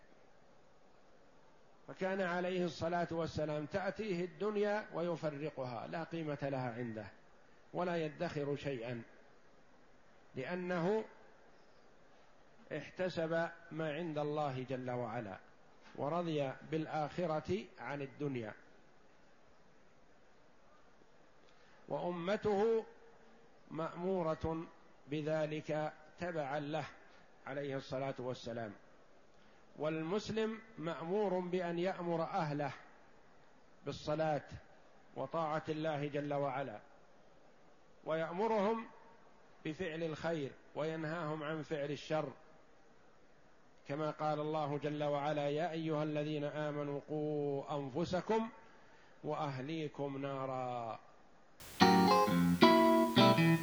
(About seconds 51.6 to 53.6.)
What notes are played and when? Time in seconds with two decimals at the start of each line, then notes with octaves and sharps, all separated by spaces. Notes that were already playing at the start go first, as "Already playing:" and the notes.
51.81 F#2 A2 F#4 G4 A#4
52.08 G#4 C5
52.27 F2 G#2
52.62 A#3 E4 F#4 E5 B5
53.17 B2 G3 A3 E4
53.38 E3